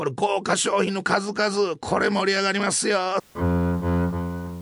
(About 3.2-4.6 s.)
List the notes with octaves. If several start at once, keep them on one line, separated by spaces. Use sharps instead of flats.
F2
F2
F2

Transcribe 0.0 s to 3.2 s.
これ豪華商品の数々。これ盛り上がりますよ。